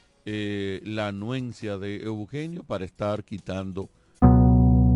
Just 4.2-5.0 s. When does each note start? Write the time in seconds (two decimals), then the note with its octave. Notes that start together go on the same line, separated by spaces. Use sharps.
4.22 C#2 B2 F#3 B3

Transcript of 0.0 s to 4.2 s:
eh, la anuencia de Eugenio para estar quitando